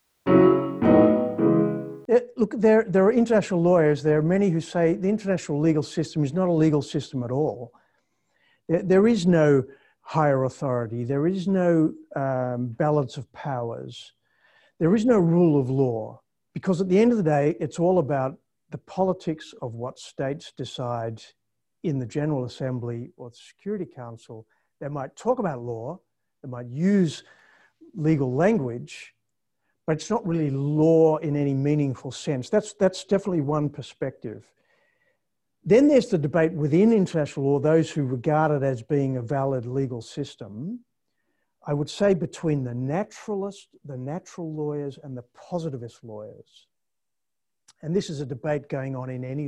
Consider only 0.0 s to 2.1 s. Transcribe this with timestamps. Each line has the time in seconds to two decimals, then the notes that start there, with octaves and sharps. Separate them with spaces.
0.26 C#3 F#3 C#4 E4
0.82 A2 F#3 B3 D#4 F#4
1.38 C#3 E3 G#3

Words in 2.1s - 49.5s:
Look, there, there are international lawyers, there are many who say the international legal system is not a legal system at all. there, there is no higher authority, there is no um, balance of powers, there is no rule of law, because at the end of the day, it's all about the politics of what states decide in the General Assembly or the Security Council. They might talk about law, they might use legal language, but it's not really law in any meaningful sense. That's, that's definitely one perspective. Then there's the debate within international law, those who regard it as being a valid legal system. I would say between the naturalist, the natural lawyers, and the positivist lawyers and this is a debate going on in any